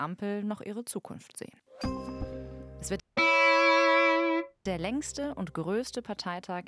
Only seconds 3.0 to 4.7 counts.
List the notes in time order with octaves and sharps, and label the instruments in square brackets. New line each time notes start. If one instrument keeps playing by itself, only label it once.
[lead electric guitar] E4 [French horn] C#5